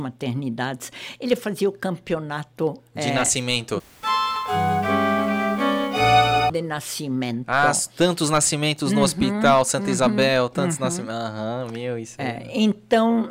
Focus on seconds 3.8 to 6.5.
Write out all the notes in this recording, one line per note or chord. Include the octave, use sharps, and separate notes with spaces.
A5 C6 E6
G2 E3 G#4 F#5
G#3 C#4 G4 E5
G4
B3 C#4 D5
A#1 A#2 D4 A4 F#5 D#6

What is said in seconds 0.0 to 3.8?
maternidades, ele fazia o campeonato De eh, nascimento.